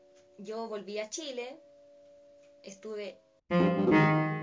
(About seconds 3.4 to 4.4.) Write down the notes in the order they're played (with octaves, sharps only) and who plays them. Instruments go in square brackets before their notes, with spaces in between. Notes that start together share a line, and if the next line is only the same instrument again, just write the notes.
[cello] F3
[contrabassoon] F2
G2
G2
B2
[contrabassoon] G#2 [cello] D#3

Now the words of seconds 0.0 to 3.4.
yo volví a Chile, estuve